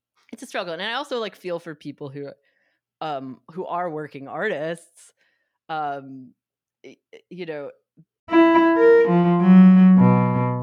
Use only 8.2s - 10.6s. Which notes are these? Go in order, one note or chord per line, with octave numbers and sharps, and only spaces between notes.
E4
A#4
F3
F#3
B2